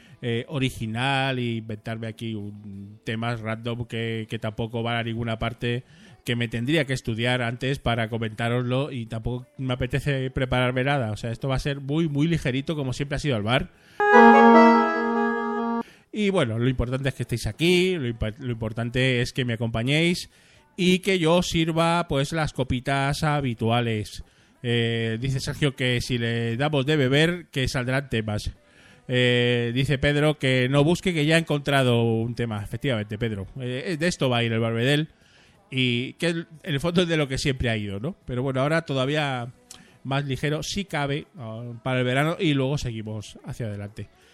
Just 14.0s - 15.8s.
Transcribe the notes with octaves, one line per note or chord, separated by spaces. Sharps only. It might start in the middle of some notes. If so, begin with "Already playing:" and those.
Already playing: G#4
A#3 B4
A#3 C#5
E4 E5
G#4
A#3
G#4
A#3
A#3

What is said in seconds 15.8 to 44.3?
Y bueno, lo importante es que estéis aquí, lo, importante es que me acompañéis y que yo sirva pues las copitas habituales. Eh, dice Sergio que si le damos de beber, que saldrán temas. Eh, dice Pedro que no busque, que ya ha encontrado un tema. Efectivamente, Pedro. Eh, de esto va a ir el Barbedel. Y que en el fondo es de lo que siempre ha ido, ¿no? Pero bueno, ahora todavía más ligero, si cabe, ah, para el verano y luego seguimos hacia adelante.